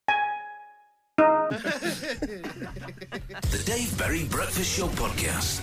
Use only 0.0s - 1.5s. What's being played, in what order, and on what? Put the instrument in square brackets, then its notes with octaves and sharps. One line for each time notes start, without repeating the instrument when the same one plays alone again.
[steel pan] G#5
D#4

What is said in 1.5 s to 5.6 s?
The Dave Berry Breakfast Show Podcast.